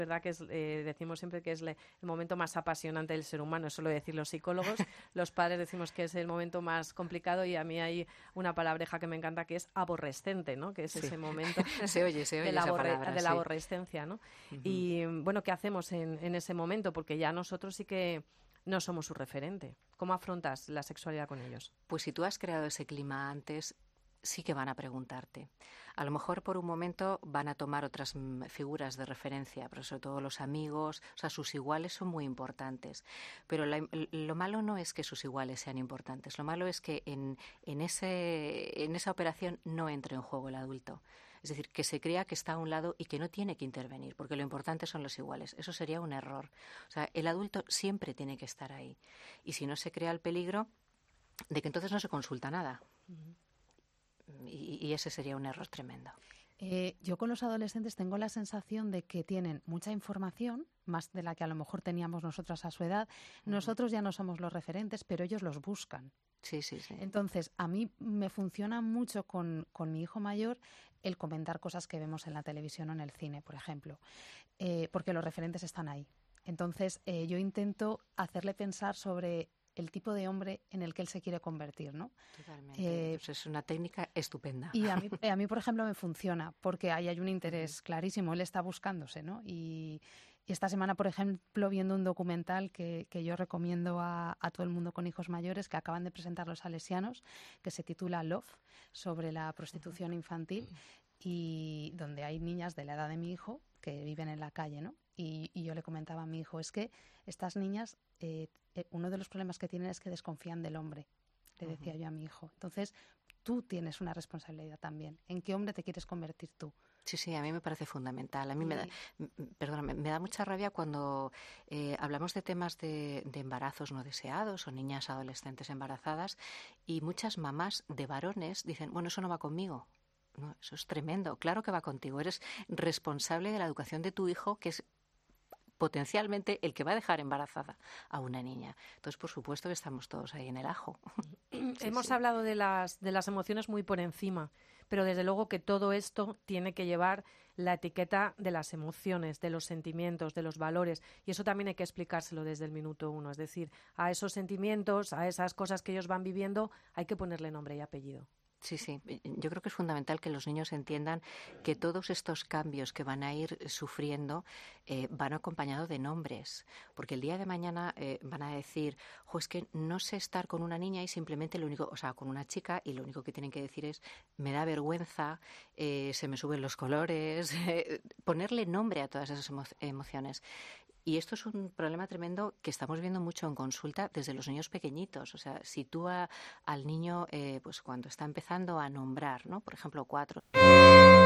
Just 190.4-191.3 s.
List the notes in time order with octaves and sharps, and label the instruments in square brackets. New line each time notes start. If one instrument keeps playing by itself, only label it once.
[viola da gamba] F#2 C5